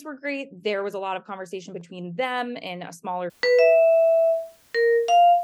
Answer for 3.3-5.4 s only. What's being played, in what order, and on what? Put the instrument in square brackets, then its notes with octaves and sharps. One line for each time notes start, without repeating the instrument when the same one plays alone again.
[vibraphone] B4
E5
A#4
F5